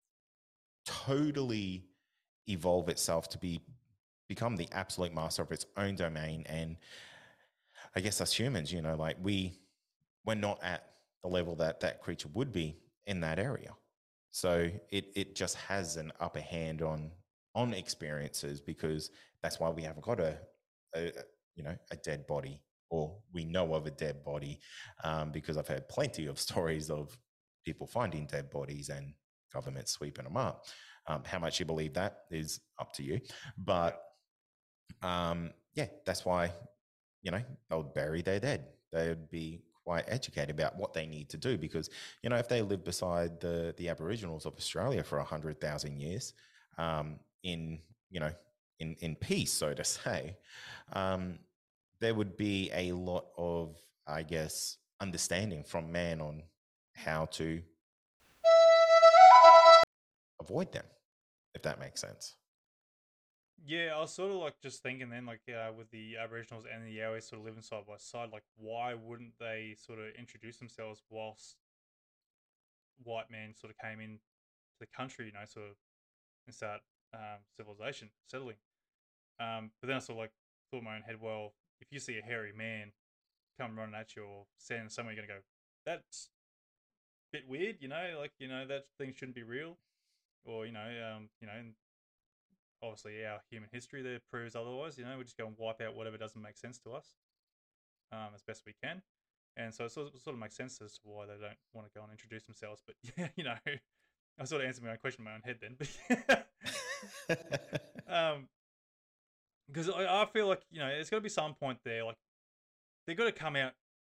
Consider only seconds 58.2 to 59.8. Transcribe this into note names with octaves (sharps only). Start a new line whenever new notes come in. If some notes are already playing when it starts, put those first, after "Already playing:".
E5
E5
E5
E5
F#5
B5
E5
E5
E5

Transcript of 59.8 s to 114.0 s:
avoid them, if that makes sense. Yeah, I was sort of like just thinking then, like uh, with the Aboriginals and the Yowies sort of living side by side, like why wouldn't they sort of introduce themselves whilst white men sort of came in to the country, you know, sort of and start um, civilization settling. Um, but then I sort of like thought in my own head, well, if you see a hairy man come running at you or stand somewhere, you're gonna go, that's a bit weird, you know, like you know that thing shouldn't be real, or you know, um, you know, and obviously our human history there proves otherwise. You know, we just go and wipe out whatever doesn't make sense to us, um, as best we can. And so it sort of, sort of makes sense as to why they don't want to go and introduce themselves. But yeah, you know, I sort of answered my own question in my own head then. But um, because I, I feel like you know there's got to be some point there like they've got to come out